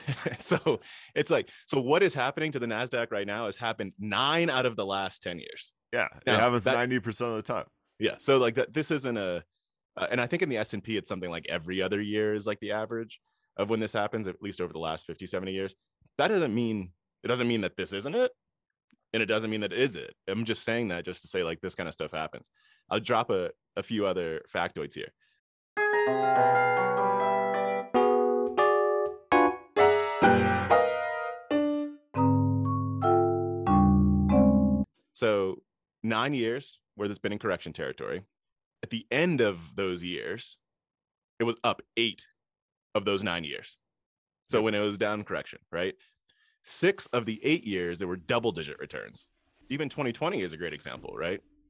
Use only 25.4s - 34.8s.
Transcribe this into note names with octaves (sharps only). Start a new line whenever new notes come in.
G#4
A#5
C3
F5
B2
F5
F#3
G3
E5
D5
B3 F#4 G#4
F#4 G#4 D5
D4 F4 F#4 B4 G#5 C#6
G#4 D5 E5 F#5 A#5
F#1 A#2 G3 B4 G5 F#6
A#4 B4 D#5 F5
D4
G#2 D3 C4 B4 A#5 D#6
C#6
F4 A4 E5 F#5 G5 E6
D#2 C#3 G3 D4 C#6
G#3 C4 C#4 C5 D5 F#5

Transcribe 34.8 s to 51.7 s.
So nine years where there's been in correction territory at the end of those years, it was up eight of those nine years. So when it was down correction, right? Six of the eight years, there were double digit returns. Even 2020 is a great example, right?